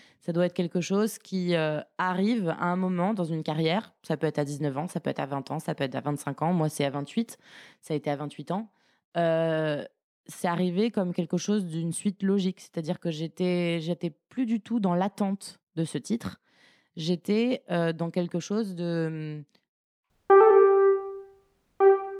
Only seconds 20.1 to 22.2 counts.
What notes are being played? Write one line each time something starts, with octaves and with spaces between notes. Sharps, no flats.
G4
A4
G4
G4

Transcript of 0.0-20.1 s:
ça doit être quelque chose qui arrive à un moment dans une carrière. Ça peut être à 19 ans, ça peut être à 20 ans, ça peut être à 25 ans. Moi, c'est à 28. Ça a été à 28 ans. Euh, c'est arrivé comme quelque chose d'une suite logique. C'est-à-dire que j'étais, j'étais plus du tout dans l'attente de ce titre. J'étais euh, dans quelque chose de,